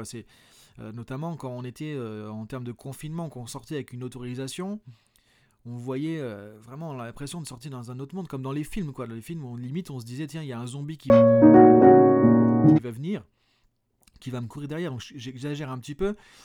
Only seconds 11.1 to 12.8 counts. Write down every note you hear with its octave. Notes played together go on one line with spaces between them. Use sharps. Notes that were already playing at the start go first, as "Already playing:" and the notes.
Already playing: A#2 C#5
A#3 D#4
F#4
C#4 F#4
A#2
D#3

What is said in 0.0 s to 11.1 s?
C'est euh, notamment quand on était euh, en termes de confinement, quand on sortait avec une autorisation, on voyait euh, vraiment l'impression de sortir dans un autre monde, comme dans les films, quoi. Dans les films, on limite, on se disait, tiens, il y a un zombie qui